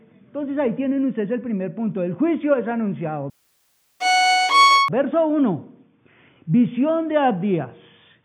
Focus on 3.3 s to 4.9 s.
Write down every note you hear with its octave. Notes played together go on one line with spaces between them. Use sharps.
F#5
C#6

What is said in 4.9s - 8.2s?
Verso 1, visión de Abdías.